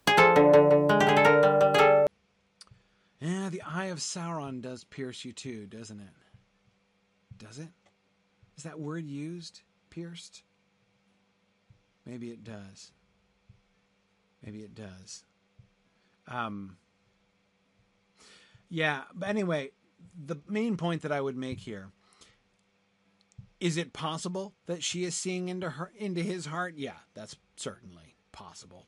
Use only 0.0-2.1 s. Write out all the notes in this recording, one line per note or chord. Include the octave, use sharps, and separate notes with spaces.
G#4
F3 A4
D3
D3
D3
G#3
G4
D3 G#4
A4
D3 A#4
G3
G3
G3 G#4 A4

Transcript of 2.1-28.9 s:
yeah, the eye of Sauron does pierce you too, doesn't it? Does it? Is that word used? Pierced? Maybe it does. Maybe it does. Um, yeah, but anyway, the main point that I would make here is it possible that she is seeing into her into his heart? Yeah, that's certainly possible.